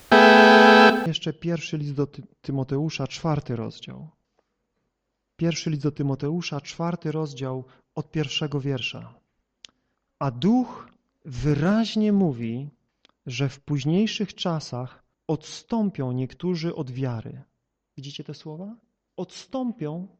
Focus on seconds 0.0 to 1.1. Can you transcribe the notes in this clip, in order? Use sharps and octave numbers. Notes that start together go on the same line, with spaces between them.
A3 B3 G#4 E5 G5